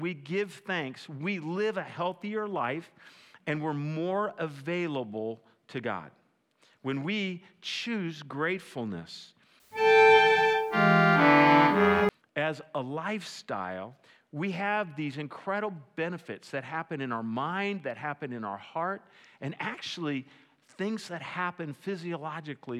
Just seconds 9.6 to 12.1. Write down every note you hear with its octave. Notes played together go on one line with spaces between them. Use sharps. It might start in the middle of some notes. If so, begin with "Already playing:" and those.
A4 G5 A5
E3 G#3 F4 G4
D3 E3 B3 D4
F2 G3 G#4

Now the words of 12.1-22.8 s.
as a lifestyle, we have these incredible benefits that happen in our mind, that happen in our heart, and actually things that happen physiologically